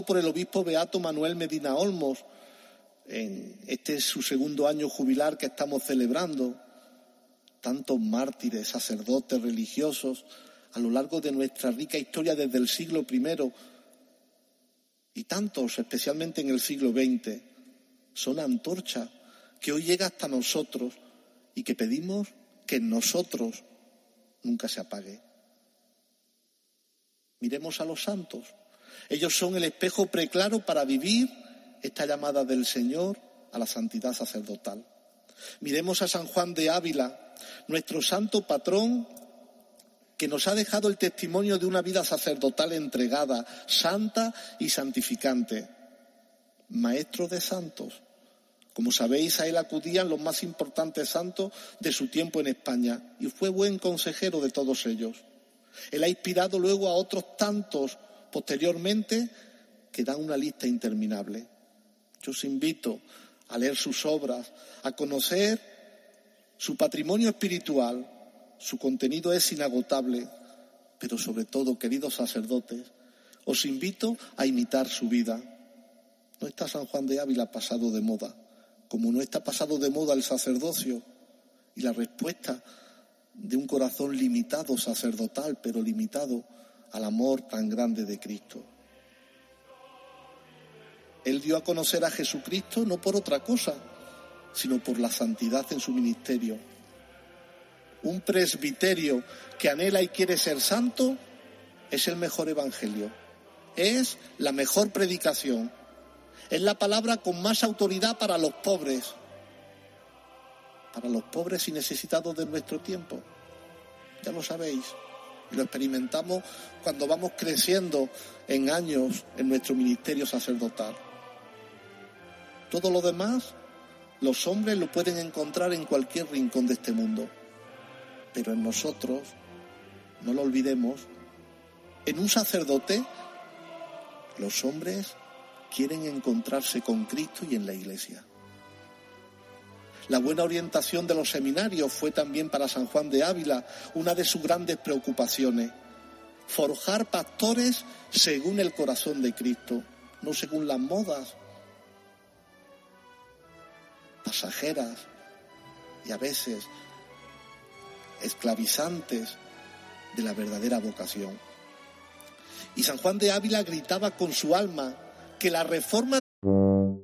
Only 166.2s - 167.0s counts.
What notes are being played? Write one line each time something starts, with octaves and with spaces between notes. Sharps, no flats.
G2